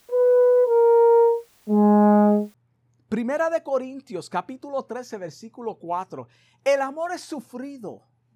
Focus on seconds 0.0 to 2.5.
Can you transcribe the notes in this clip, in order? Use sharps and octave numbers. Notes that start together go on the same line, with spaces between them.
B4
A#4
G#3